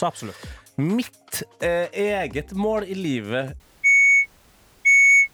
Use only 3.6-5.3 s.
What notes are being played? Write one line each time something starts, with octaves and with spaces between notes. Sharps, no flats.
C#7
C#7